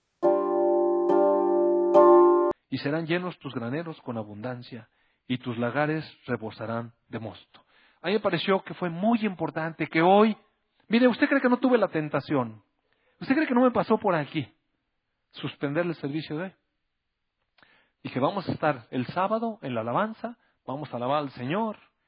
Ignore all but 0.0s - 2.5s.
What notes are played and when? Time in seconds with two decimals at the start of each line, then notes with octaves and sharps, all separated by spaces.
0.23 G3 D4 F4
1.09 G3 D4 F4
1.94 G3 D4 F4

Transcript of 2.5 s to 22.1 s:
y serán llenos tus graneros con abundancia, y tus lagares rebosarán de mosto. A mí me pareció que fue muy importante que hoy, mire, usted cree que no tuve la tentación, usted cree que no me pasó por aquí suspender el servicio de hoy. Dije, vamos a estar el sábado en la alabanza, vamos a alabar al Señor,